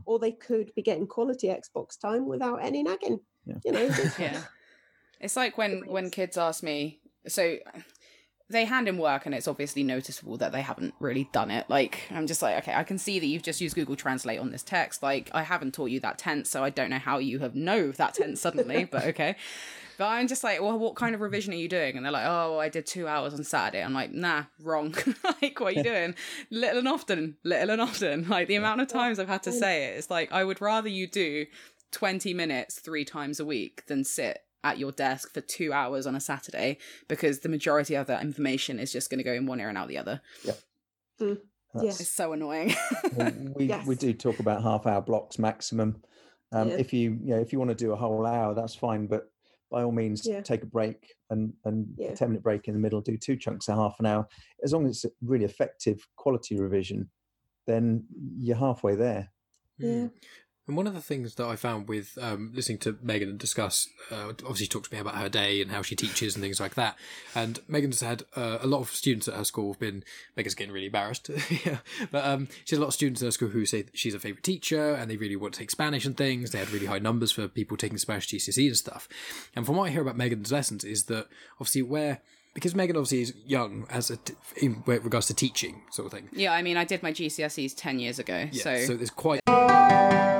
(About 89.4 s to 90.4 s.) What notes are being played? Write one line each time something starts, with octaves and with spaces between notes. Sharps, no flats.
B3
G4
G3
G3